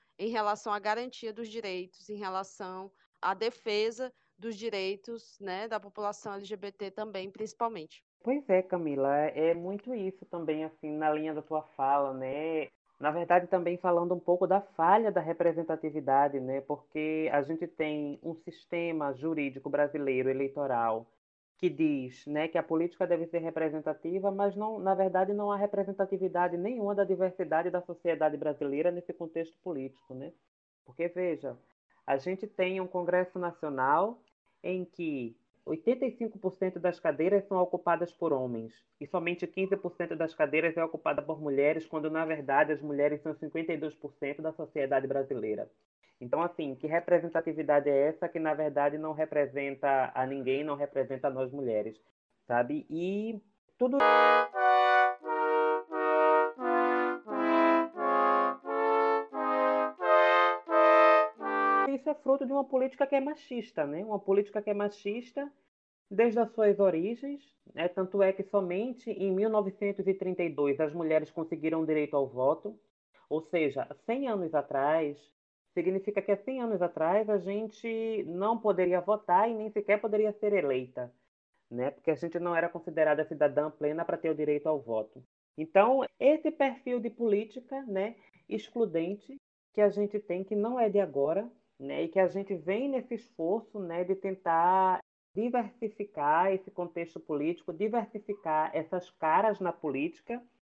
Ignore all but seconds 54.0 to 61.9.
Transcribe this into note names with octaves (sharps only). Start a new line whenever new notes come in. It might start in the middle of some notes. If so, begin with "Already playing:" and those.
Already playing: A#3 D#4 G#4 B4 D#5
F#4 B4 D5 F#5
D#4 F#4 A#4
D#4 F#4 A#4 D#5
B3 D4 F4
G#3 C4 E4
G#3 C4 F4 G#4 C#5
C#4 F4 A4
C4 D#4 G#4 C5 D#5
F4 A4 C5 D#5
E4 A4 C5 D#5
A3 D4 G4 B4